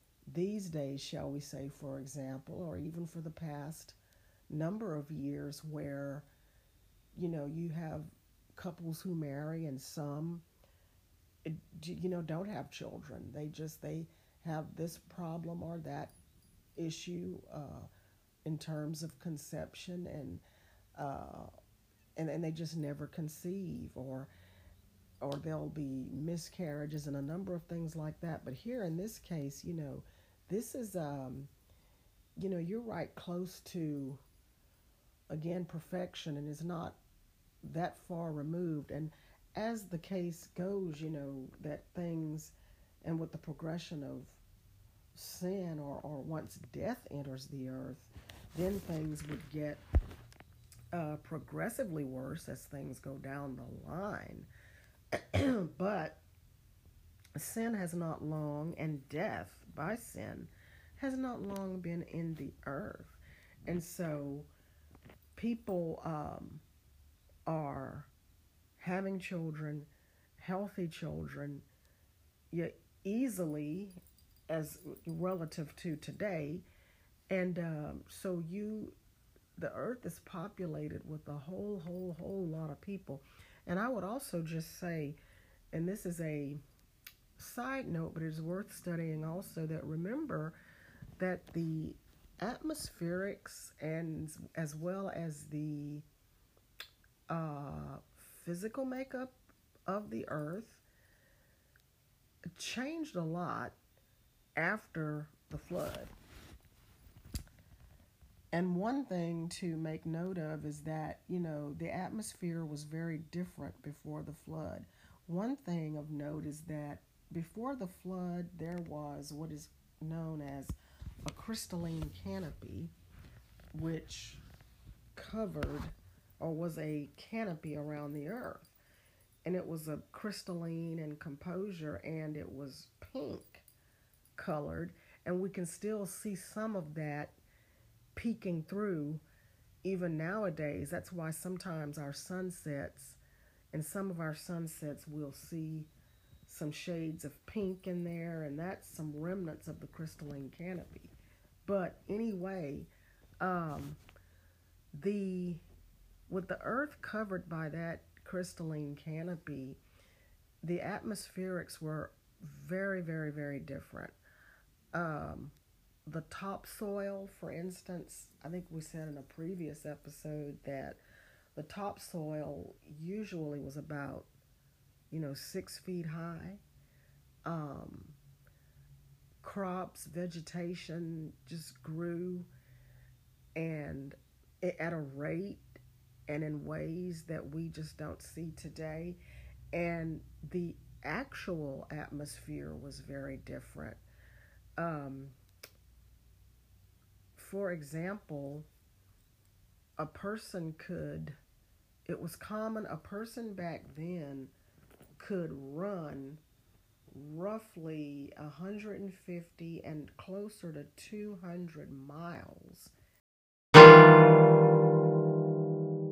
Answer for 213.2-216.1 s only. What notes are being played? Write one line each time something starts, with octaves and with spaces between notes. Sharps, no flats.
D#3 E3 G3 F4